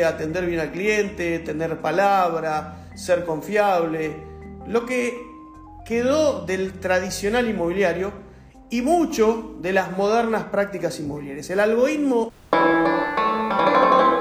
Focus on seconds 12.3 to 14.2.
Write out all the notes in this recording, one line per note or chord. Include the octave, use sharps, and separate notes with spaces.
E3 E4
D4
A3
G3
E3
D4
C4
A3
C4
E3 E4